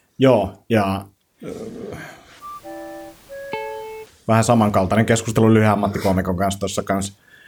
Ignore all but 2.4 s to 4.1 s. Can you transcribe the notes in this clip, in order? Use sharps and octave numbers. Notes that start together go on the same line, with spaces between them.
D6
E4 D5 G5
C#5
A4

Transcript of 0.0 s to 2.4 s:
Joo, ja äh,